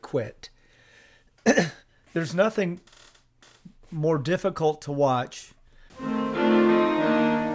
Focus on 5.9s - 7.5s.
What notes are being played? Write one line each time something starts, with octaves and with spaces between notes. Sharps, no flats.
D#3 A3 C4
D#3 A3 C4 D4 F4
F3 C4 D#4
D#3 A#3 D4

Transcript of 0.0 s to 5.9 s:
quit. There's nothing more difficult to watch